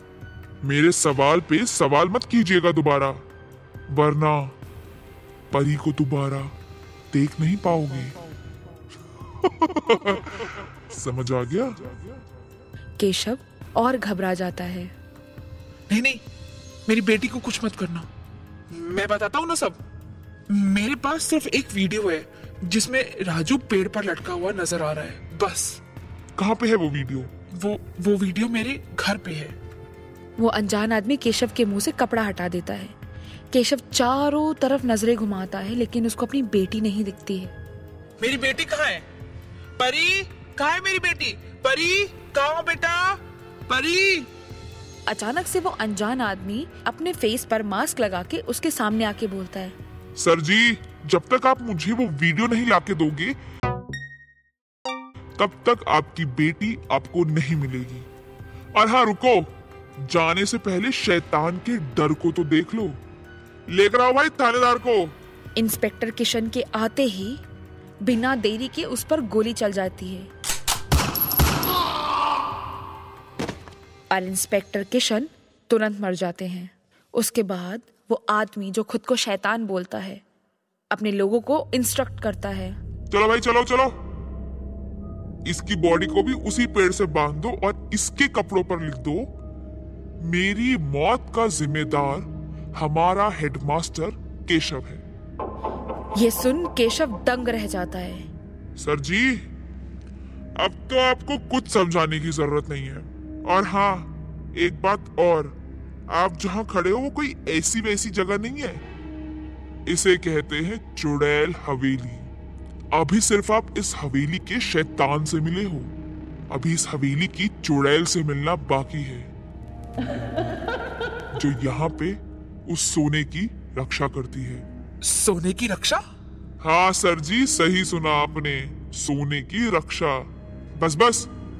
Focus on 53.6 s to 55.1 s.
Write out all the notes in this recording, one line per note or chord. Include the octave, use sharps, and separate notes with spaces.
C#2 B2 F#3 B3
C#2 A#6
C4 A#5 D6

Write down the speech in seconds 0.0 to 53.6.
मेरे सवाल पे सवाल मत कीजिएगा दोबारा वरना परी को दोबारा देख नहीं पाओगे। समझ आ गया? केशव और घबरा जाता है। नहीं नहीं मेरी बेटी को कुछ मत करना। मैं बताता हूँ ना सब। मेरे पास सिर्फ़ एक वीडियो है जिसमें राजू पेड़ पर लटका हुआ नज़र आ रहा है। बस। कहाँ पे है वो वीडियो? वो वो वीडियो मेरे घर पे है। वो अनजान आदमी केशव के मुँह से कपड़ा हटा देता है। केशव चारों तरफ़ नज़रें घुमाता है लेकिन उसको अपनी बेटी नहीं दिखती है। मेरी बेटी कहाँ है? परी कहाँ है मेरी बेटी? परी कहाँ बेटा? परी। अचानक से वो अनजान आदमी अपने फेस पर मास्क लगा के उसके सामने आके बोलता है। सर जी, जब तक आप मुझे वो वीडियो नहीं लाके दोगे,